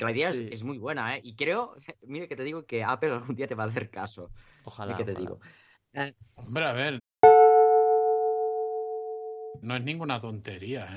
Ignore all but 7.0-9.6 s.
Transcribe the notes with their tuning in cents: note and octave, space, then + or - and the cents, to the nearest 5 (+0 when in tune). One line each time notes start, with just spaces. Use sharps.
A4 +0 F#5 -25